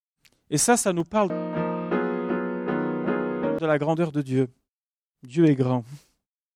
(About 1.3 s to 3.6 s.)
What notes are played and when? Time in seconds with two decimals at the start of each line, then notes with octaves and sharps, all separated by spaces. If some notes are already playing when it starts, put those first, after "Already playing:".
Already playing: F3 A#3 D#4
1.53 F3 A#3 D#4
1.91 F#3 B3 F4 G#4
2.29 F#3 B3 F4 G#4
2.66 D#3 F#3 B3 F4 G#4
3.04 D#3 F#3 B3 F4 G#4
3.42 D#3 A#3 C#4